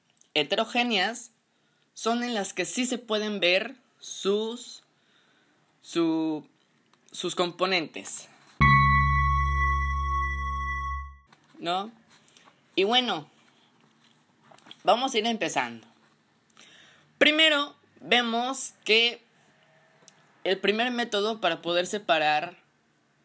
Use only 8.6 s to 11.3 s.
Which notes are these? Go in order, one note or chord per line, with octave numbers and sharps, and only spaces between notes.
C#2 C#6 B6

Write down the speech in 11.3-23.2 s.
¿no? Y bueno, vamos a ir empezando. Primero, vemos que el primer método para poder separar